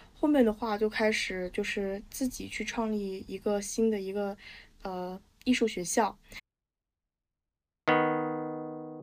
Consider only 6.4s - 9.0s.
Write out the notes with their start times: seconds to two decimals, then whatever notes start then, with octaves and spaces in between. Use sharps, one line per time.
7.88 D#3 B3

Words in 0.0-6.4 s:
后面的话就开始就是自己去创立一个新的一个呃艺术学校。